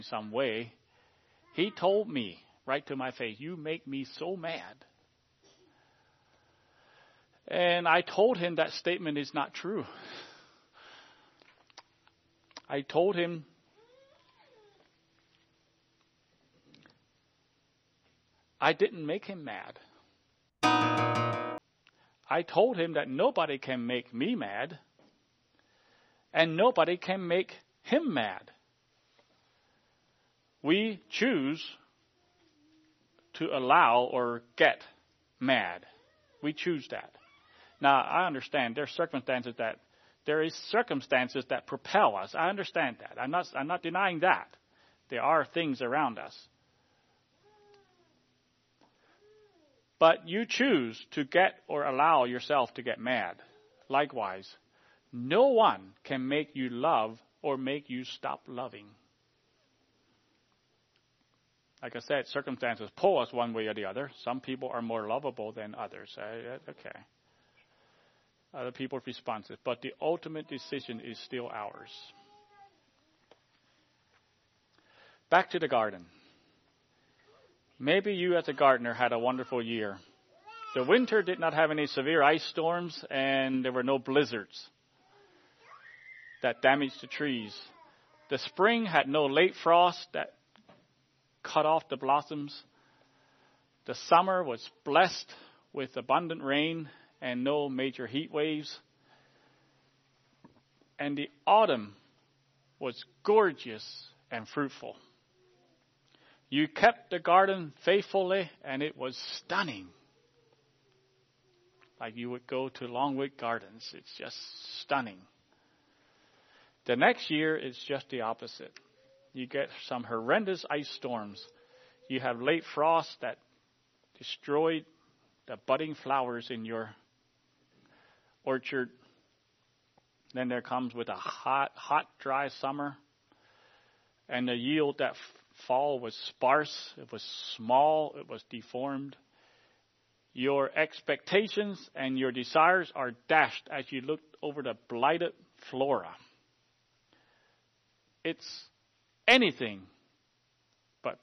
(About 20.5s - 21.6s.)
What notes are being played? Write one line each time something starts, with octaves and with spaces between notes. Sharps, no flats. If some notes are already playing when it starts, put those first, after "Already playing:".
A#2 B3 D#4
A#2
A#2
A#2
A#2